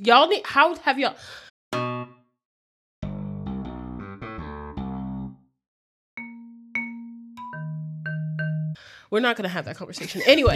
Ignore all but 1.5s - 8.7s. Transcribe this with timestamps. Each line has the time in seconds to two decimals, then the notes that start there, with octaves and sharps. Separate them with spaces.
1.73 B2
3.02 G1
3.46 C2
3.65 B1
3.99 G2
4.22 A2
4.38 D2
4.77 C2
6.17 A#3
6.75 A#3
7.37 B5
7.53 D#3
8.06 D#3
8.39 D#3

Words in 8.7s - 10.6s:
We're not gonna have that conversation anyway.